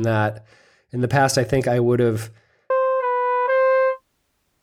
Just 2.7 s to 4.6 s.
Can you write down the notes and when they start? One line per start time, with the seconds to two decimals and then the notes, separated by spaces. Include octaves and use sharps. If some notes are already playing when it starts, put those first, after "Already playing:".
Already playing: C5
3.02 B4
3.48 C5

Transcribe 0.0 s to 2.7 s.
that, in the past, I think I would have